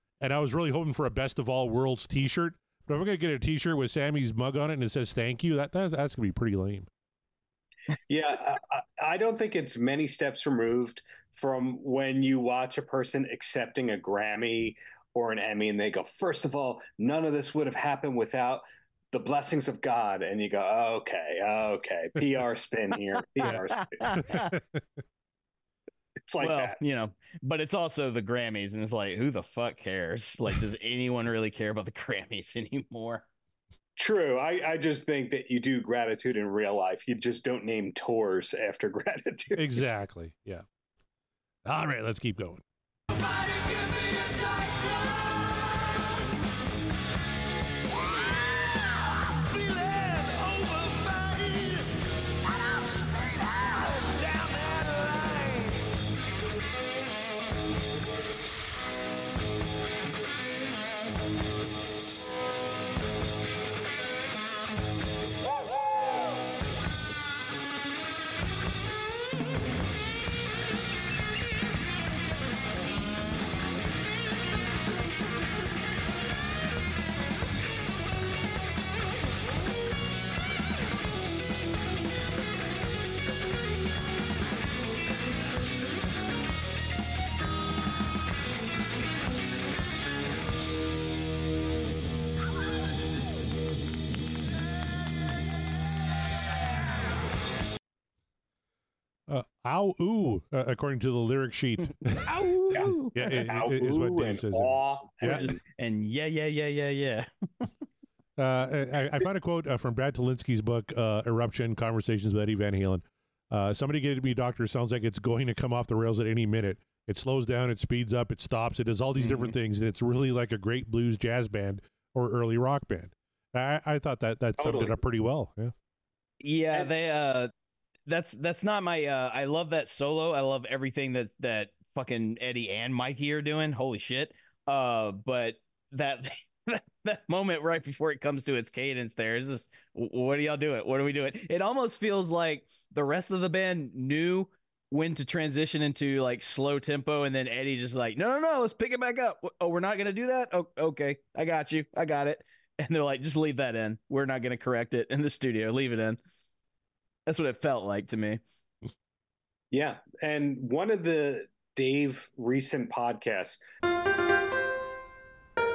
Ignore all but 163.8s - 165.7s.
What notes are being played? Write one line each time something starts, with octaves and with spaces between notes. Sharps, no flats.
F4
G4
F4
G4
C5
A#4